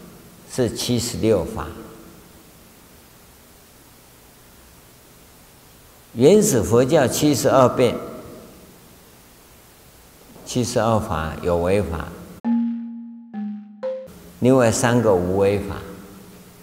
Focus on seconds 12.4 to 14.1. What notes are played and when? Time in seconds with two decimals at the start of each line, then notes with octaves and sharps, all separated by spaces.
12.45 A#3
13.34 G#3
13.83 C5